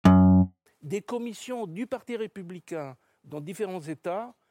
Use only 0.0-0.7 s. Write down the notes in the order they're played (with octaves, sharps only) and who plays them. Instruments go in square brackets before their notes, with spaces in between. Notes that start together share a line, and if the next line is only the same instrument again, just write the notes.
[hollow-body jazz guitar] F#2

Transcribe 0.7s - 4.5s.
Des commissions du Parti républicain dans différents États